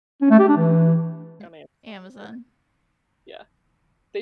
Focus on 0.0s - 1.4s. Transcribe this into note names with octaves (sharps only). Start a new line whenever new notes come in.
C#4
A3
G4
D4
E3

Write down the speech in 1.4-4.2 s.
Like, Am- Amazon. they